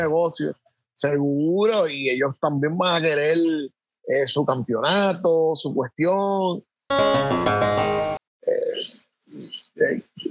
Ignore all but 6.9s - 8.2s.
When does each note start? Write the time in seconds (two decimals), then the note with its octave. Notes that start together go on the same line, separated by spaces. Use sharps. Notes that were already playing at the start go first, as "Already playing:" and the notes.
Already playing: C#4
6.98 G#3
7.14 C#3
7.30 F2
7.46 G#2
7.61 G#3
7.77 D#3